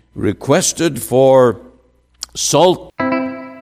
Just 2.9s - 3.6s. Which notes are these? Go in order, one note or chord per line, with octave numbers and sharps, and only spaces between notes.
C4 E4
E4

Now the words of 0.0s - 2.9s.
requested for salt